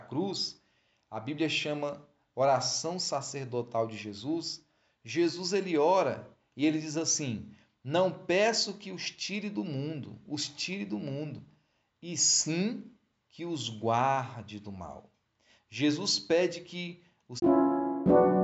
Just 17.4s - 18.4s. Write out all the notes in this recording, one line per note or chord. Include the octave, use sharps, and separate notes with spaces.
C#4 E4 F4
F#3 B3 D4 F#4